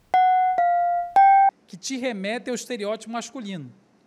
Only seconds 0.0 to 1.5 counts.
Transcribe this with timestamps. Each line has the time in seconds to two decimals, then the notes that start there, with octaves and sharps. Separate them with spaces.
0.14 F#5
0.58 F5
1.16 G5